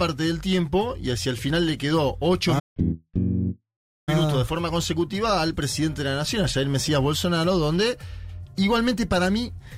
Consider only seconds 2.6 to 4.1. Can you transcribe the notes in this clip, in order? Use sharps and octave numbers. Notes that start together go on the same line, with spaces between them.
E2 G2
F#2 A#2